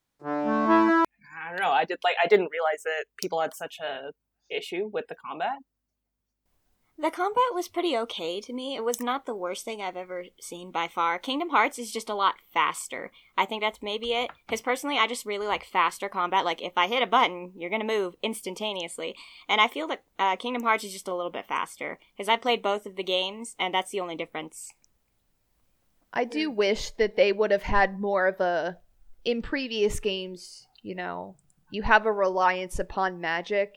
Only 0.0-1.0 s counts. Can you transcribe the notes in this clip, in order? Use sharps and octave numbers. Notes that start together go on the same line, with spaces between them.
D3
A3
E4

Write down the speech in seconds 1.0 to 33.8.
I don't know. I did like I didn't realize that people had such a issue with the combat. The combat was pretty okay to me. It was not the worst thing I've ever seen by far. Kingdom Hearts is just a lot faster. I think that's maybe it. Because personally, I just really like faster combat. Like, if I hit a button, you're going to move instantaneously. And I feel that uh, Kingdom Hearts is just a little bit faster. Because I played both of the games, and that's the only difference. I do wish that they would have had more of a in previous games, you know, you have a reliance upon magic.